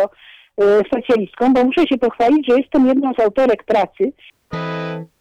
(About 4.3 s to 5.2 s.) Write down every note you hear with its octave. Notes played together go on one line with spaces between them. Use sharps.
E3 C4 E4 A4 B4 D#5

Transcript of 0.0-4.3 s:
y, specjalistką, bo muszę się pochwalić, że jestem jedną z autorek pracy,